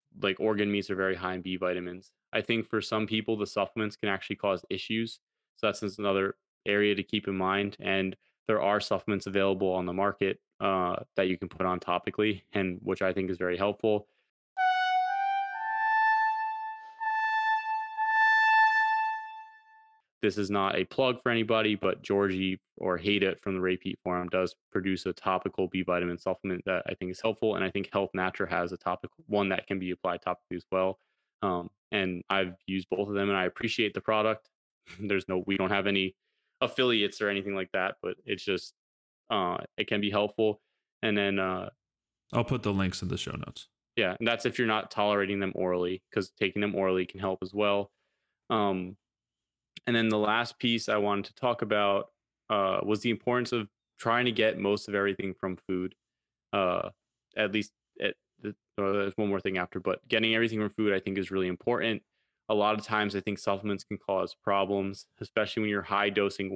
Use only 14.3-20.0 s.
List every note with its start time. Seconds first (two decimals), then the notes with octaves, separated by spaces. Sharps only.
14.58 F#5
15.07 G5
15.55 A5
17.01 A5
17.98 A5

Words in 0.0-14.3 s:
like organ meats are very high in B vitamins. I think for some people, the supplements can actually cause issues. So that's another area to keep in mind. And there are supplements available on the market uh, that you can put on topically, and which I think is very helpful.